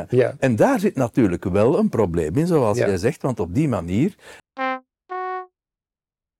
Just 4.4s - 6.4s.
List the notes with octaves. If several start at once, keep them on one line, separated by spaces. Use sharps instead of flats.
C4
F#4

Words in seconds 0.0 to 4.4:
Ja. Ja. En daar zit natuurlijk wel een probleem in, zoals Ja. jij zegt, want op die manier